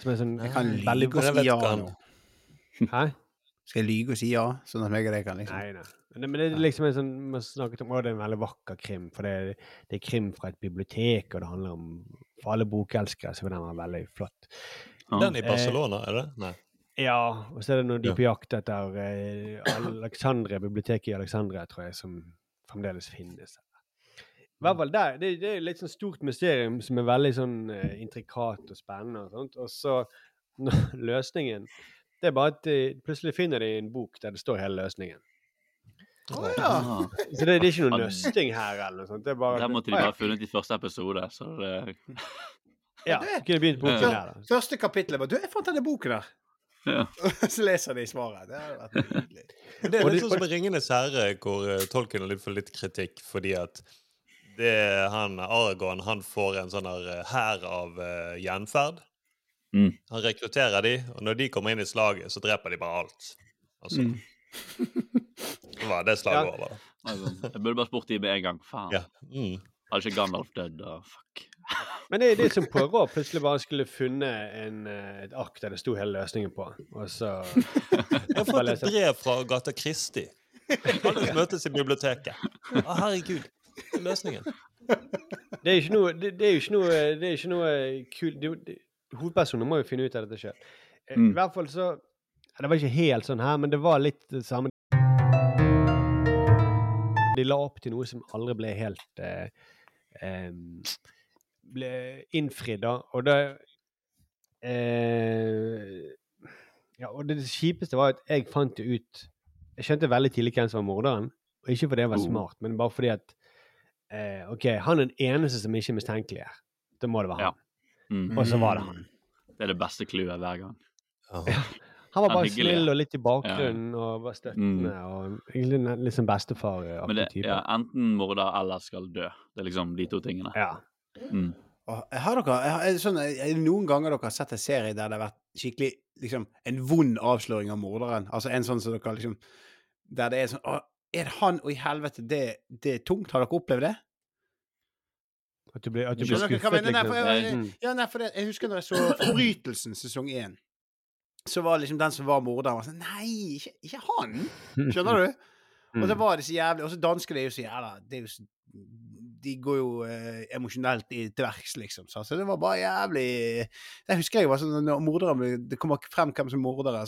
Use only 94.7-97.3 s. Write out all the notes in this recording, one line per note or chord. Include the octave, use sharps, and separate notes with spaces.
C3
B2
E5
D#2
F5
A#4
A2
E4
A5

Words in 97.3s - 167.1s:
De la opp til noe som aldri ble helt eh, eh, ble innfridd, da. Og det eh, Ja, og det kjipeste var at jeg fant jo ut Jeg skjønte veldig tidlig hvem som var morderen. Og ikke fordi jeg var Oh. smart, men bare fordi at eh, OK, han er den eneste som ikke er mistenkelig her. Da må det være Ja. han. Mm. Og så var det han. Det er det beste clouet hver gang. Ja. Han var Han bare hyggelig, snill ja. og litt i bakgrunnen og var støttende. og egentlig en- Litt som bestefar. Men det ja, enten morder eller skal dø. Det er liksom de to tingene. ja. Mm. Og Har dere er sånn, er det noen ganger dere har sett en serie der det har vært skikkelig liksom, en vond avsløring av morderen? Altså en sånn som dere liksom Der det er sånn Å, er det han? Og i helvete, det, det er tungt. Har dere opplevd det? At du blir, at du blir skuffet, liksom. jeg, Mm. ja, nei, for det, jeg husker når jeg så Forbrytelsen sesong én. Så var liksom den som var morderen, var sånn Nei, ikke, ikke han! Skjønner du? Og så var det så jævlig Og så danskene er jo så jævla det er jo så, De går jo eh, emosjonelt i- til verks, liksom. Så så, det var bare jævlig Jeg husker jeg var sånn Når morderen ble, Det kommer frem hvem som er morderen,